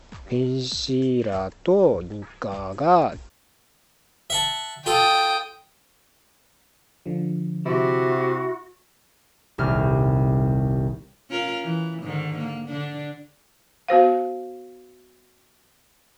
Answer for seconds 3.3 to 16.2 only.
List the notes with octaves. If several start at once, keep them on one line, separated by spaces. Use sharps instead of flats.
E5 F#5 A5
F4 A4 G5 D#6
D3 F3
C3 E4 F#4
D#1 C2 F6
C#4 F4 A#4
E3
G#2 D3 D#3
A#3
D3 D4
B3 F#4 C5 F5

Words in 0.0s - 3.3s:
ペンシーラーとインカーが